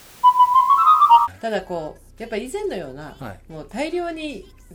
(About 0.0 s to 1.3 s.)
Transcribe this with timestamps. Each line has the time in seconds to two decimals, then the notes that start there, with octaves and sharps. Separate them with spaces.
0.23 B5
0.38 B5
0.53 C6
0.69 C#6
0.77 E6
0.85 D#6
1.00 D6
1.09 A#5